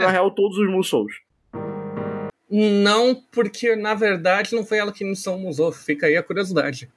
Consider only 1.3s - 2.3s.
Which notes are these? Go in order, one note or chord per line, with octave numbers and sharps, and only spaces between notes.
G#2 D#3 G3
G#2 D#3 G3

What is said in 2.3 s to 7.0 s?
Não, porque na verdade não foi ela que iniciou o Musou, fica aí a curiosidade.